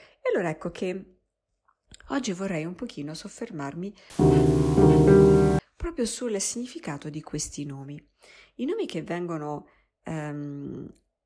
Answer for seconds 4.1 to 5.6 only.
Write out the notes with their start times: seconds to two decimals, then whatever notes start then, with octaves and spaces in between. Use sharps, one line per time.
4.19 D2 C3 D#3
4.77 D2 C3 D#3 G3
5.07 G3